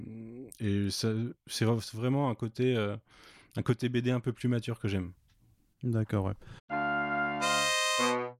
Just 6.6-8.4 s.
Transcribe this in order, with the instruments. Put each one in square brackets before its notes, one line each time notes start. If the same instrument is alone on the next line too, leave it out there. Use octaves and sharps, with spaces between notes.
[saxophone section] D2 F5
[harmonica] C5 D#5
[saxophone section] B2